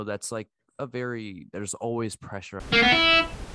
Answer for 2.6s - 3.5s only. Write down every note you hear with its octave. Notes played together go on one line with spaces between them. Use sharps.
A#3
B3
E4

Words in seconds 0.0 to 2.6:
that's like a very there's always pressure